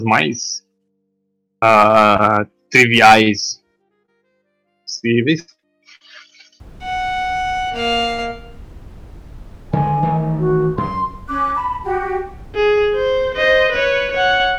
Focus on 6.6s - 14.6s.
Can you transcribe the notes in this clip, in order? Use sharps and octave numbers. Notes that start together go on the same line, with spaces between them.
F#5
A#3 F5
D3 D#3 G#3 G#5
D#3 E3 A3
F#4
F#2 C6
C#4 D6 F#6
A5 B5
F#4 G4 G5
G#4
C5
C5 D#5
B4 C#5
C#5 F#5